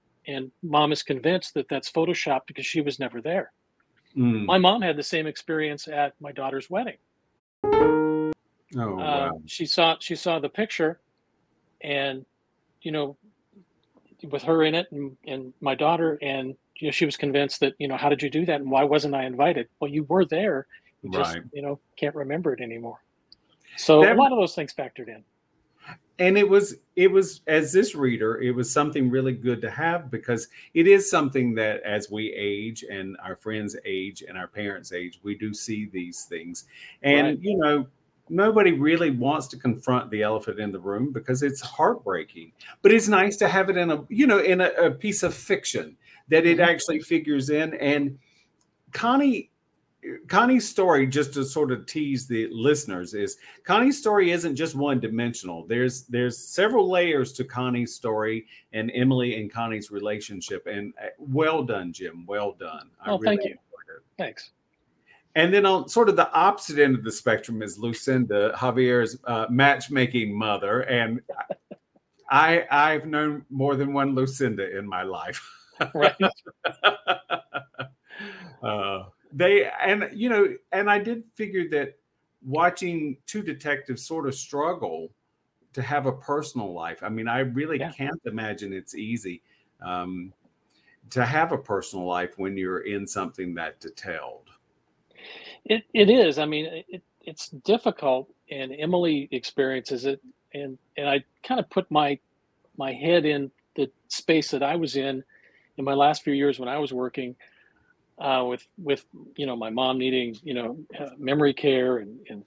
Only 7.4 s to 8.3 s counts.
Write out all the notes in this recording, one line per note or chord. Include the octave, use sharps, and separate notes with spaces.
G#4
A4
D#3 A#4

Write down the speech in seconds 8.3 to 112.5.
Oh, Uh, wow. she saw she saw the picture and you know with her in it and, and my daughter and you know she was convinced that you know how did you do that and why wasn't i invited well you were there you just you know can't remember it anymore so That- a lot of those things factored in and it was it was as this reader it was something really good to have because it is something that as we age and our friends age and our parents age we do see these things and Right. you know nobody really wants to confront the elephant in the room because it's heartbreaking but it's nice to have it in a you know in a, a piece of fiction that it Mhm. actually figures in and connie Connie's story, just to sort of tease the listeners, is Connie's story isn't just one dimensional. There's there's several layers to Connie's story and Emily and Connie's relationship. And uh, well done, Jim. Well done. Oh, thank you. thanks And then on sort of the opposite end of the spectrum is Lucinda, Javier's uh, matchmaking mother, and. I- I I've known more than one Lucinda in my life. right. uh, they and you know, and I did figure that watching two detectives sort of struggle to have a personal life. I mean, I really yeah. can't imagine it's easy um, to have a personal life when you're in something that detailed. It it is. I mean, it, it's difficult, and Emily experiences it, and and I kind of put my my head in the space that I was in in my last few years when I was working uh, with with you know my mom needing you know uh, memory care and, and